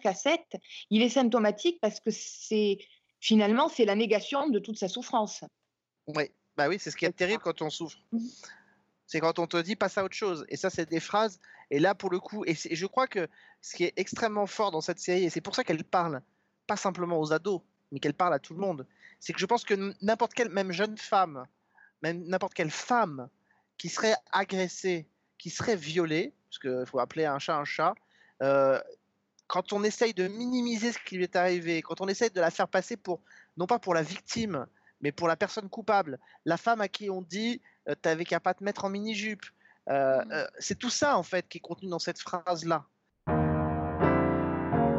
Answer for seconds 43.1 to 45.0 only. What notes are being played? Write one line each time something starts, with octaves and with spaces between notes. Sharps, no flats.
F1 D#2 D#3
F2 D3 G3 C4 E4
D#2 C#3 F#3 A#3 C#4